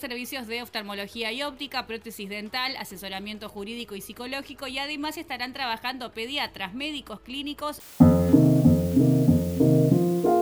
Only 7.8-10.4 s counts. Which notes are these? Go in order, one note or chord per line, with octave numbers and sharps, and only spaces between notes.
F2
C3 D#3 A#3
F2
C3 D#3 A#3
F2
C3 D#3 A#3
F3
A#3 F4 G#4 F5